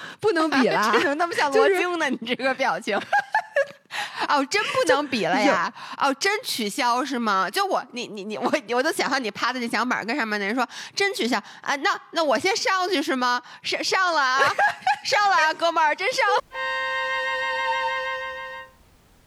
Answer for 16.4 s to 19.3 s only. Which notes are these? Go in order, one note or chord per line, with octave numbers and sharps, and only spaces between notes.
C5 A#5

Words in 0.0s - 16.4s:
不能比了 这。怎么那么像就是罗京呢？你这个表情。哦，真不能比了呀！哦，真取消是吗？就我，你你你，我我都想象你趴在那墙板跟上面的人说，真取消啊？那那我先上去是吗？上上了啊，上了啊，哥们儿，真上